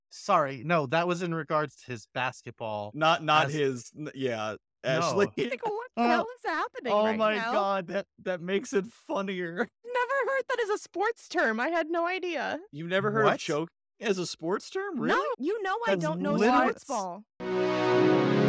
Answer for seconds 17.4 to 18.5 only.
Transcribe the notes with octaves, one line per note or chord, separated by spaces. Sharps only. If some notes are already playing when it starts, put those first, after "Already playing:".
Already playing: B2 F#3 B3 D#4 F#4
C#3 F3 G#3 C#4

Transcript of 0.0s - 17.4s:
Sorry, no, that was in regards to his basketball. Not not As- his. Yeah, Ashley. like, what the Oh. hell is happening Oh right my now? god, that that makes it funnier. Never heard that as a sports term. I had no idea. You've never heard of choke as a sports term, really? No, you know I That's don't know literally- sports ball.